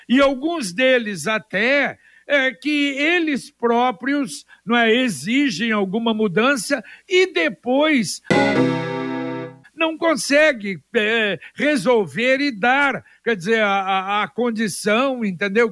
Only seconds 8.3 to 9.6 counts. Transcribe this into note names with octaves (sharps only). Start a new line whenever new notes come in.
B1 G#3 C#4
C3 E3